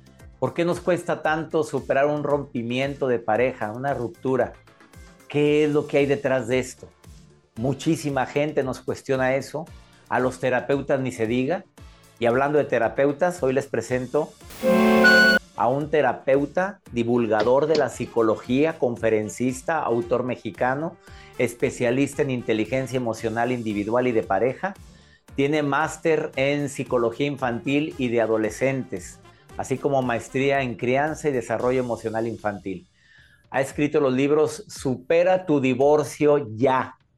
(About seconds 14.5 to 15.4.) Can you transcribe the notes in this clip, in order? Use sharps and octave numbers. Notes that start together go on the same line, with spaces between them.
F#3 A3 C4 C5
F#6